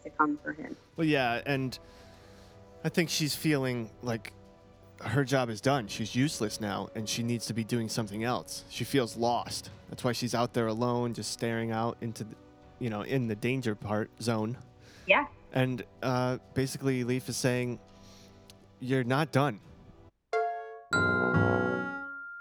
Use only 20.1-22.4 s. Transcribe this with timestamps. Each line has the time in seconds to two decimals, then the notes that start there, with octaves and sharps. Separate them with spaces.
20.33 A4 C#5 F5
20.93 B1 E2 G2 G#3 F6
21.34 E2 G#2 E3 C#4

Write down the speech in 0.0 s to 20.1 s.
to come for him. Well, yeah, and I think she's feeling like her job is done. She's useless now, and she needs to be doing something else. She feels lost. That's why she's out there alone, just staring out into, the, you know, in the danger part zone. Yeah. And uh, basically, Leaf is saying, "You're not done.